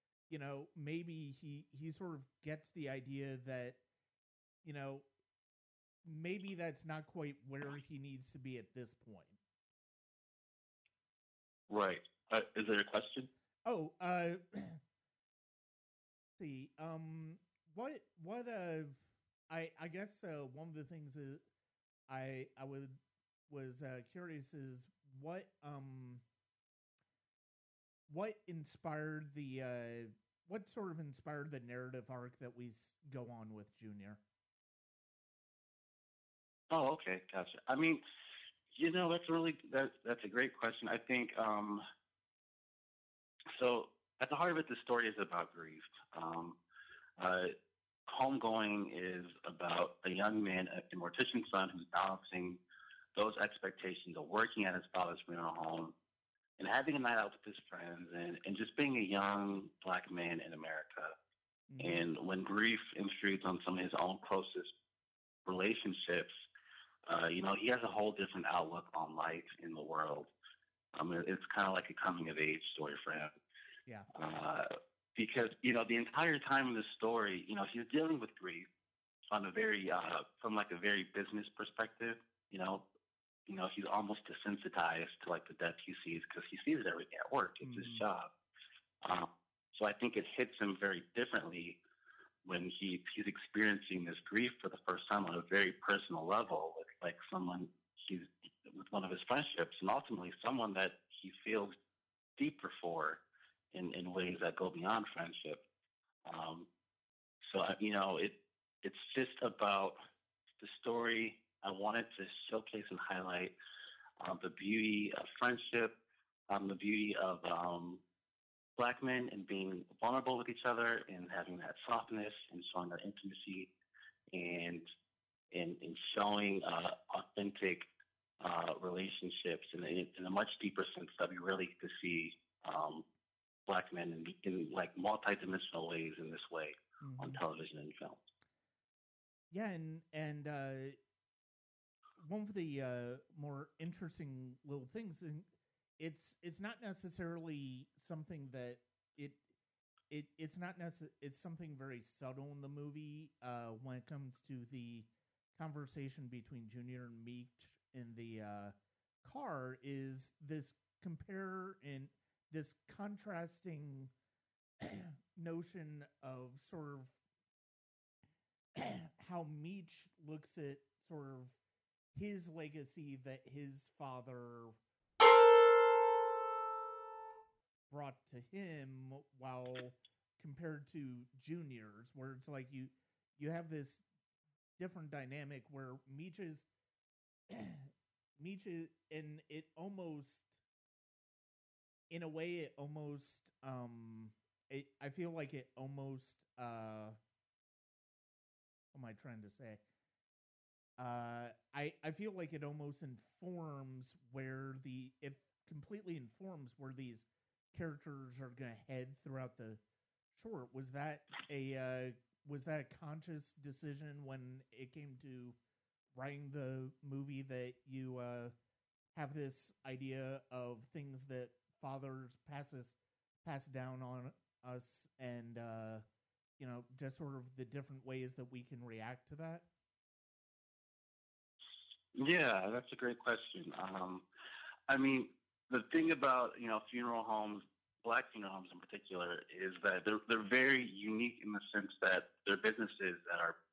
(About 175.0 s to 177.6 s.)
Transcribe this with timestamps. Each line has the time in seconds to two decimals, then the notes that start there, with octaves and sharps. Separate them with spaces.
175.20 A4 A#4 C5